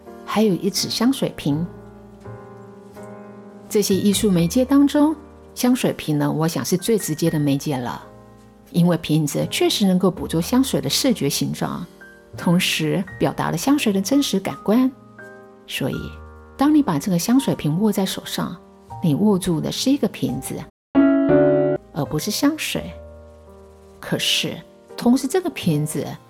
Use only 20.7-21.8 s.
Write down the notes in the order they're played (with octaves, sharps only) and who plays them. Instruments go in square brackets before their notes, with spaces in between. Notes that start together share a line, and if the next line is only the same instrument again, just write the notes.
[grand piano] C#4 E4
D3 D4 F#4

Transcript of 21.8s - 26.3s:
而不是香水。可是，同时这个瓶子